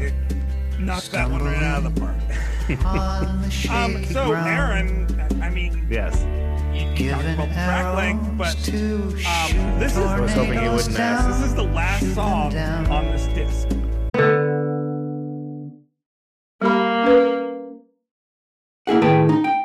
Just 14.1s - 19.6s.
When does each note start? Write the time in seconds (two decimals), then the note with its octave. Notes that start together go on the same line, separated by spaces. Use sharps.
14.14 D3 B3
16.62 G3 A#3 G4 B5
17.03 C#4 B4
18.87 A#3 E4 G#4 F#5
19.02 A2 D#3 G#4 B4 G5 A5
19.29 D#4
19.44 G5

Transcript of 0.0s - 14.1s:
it knocked that one right out of the park. um, so Aaron, I mean, yes you talked about the track length, but um, this is I was hoping you wouldn't ask. this is the last song on this disc.